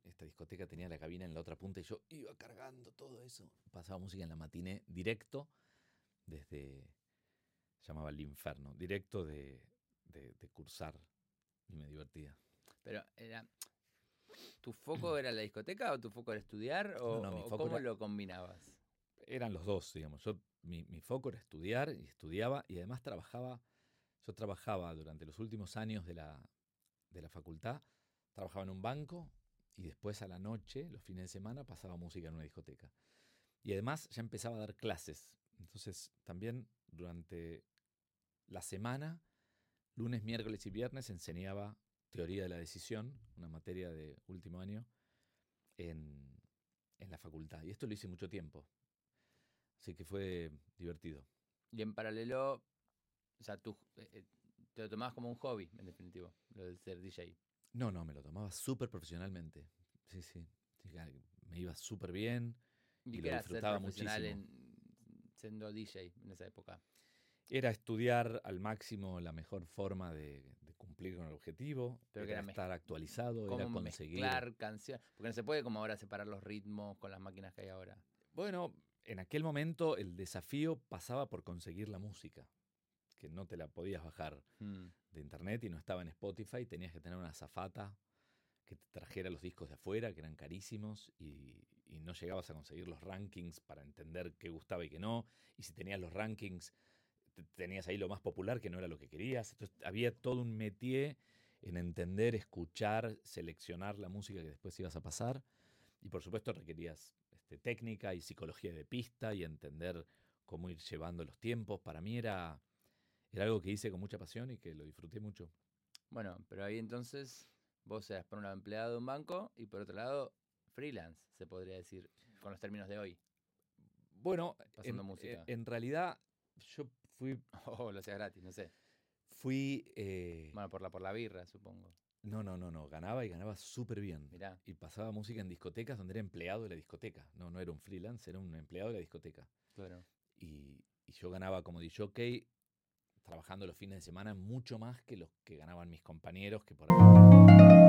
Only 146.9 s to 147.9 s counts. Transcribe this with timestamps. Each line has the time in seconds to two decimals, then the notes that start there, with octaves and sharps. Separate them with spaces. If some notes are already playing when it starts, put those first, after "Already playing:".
Already playing: F3 A#3 A#5 C6
146.99 G#2
147.15 G#2
147.32 C#4
147.48 G#3 F5
147.59 D#5
147.70 D#5